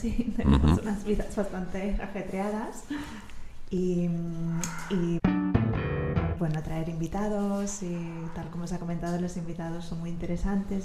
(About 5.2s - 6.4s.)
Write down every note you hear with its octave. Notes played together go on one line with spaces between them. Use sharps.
F#3 D4
G1 A2 A3 B3
F1 D2 A2
G#1 E2 E3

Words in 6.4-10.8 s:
bueno, traer invitados y tal como se ha comentado, los invitados son muy interesantes.